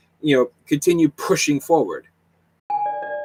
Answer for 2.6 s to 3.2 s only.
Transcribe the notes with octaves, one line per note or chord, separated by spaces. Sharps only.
G#5
D5
D5